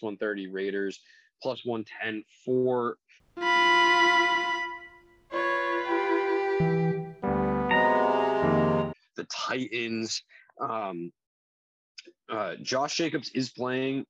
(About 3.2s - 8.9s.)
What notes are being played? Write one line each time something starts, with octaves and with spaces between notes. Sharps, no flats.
F4 B5
F4 B4 C#5
G4
E3
D2 G3 B3
C3 F#3 G#3 A#5
F2 D#3 A#3